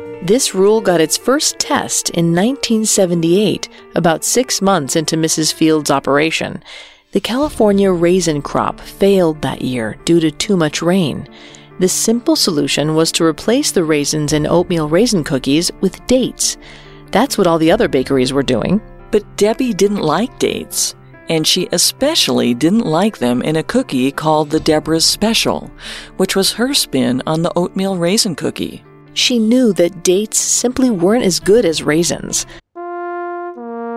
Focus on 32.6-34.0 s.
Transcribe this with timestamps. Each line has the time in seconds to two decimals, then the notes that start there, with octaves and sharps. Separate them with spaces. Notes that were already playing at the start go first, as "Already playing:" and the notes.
32.77 F4
33.58 A#3